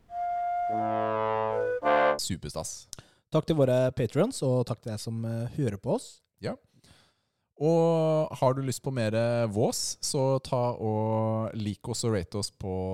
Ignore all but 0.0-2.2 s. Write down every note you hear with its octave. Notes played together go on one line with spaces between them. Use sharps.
F5
A2
B4
D2 D4 C5 F5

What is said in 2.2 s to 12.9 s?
superstas. Takk til våre patrions, og takk til deg som eh, hører på oss. Og har du lyst på mer vås, så ta og lik oss og rate oss på